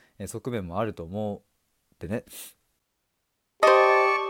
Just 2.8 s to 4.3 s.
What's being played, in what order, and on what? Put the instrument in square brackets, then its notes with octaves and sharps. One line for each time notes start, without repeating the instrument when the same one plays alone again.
[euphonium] G4 [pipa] C5 D#5 [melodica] D5 A5 C#6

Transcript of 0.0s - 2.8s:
側面もあると思うってね。